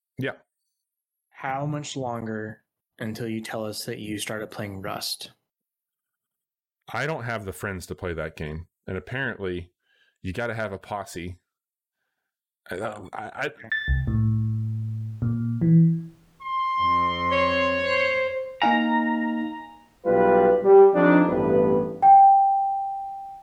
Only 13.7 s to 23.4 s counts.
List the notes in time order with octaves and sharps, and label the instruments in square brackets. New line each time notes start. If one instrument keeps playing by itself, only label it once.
[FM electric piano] A6
C2
A2
A#2
E3
[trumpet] C6
[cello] F2 C4
[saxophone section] C#5
[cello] C5
[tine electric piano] A#3 D#4 F5 [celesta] G#5 [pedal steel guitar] A#5
[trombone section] B1 G3 F4 B4
G3
F2 D4 D#4
A1 G2 G3 A3 B3 B4
[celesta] G5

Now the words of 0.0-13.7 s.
Yeah. How much longer until you tell us that you started playing Rust? I don't have the friends to play that game, and apparently, you got to have a posse. I, I, I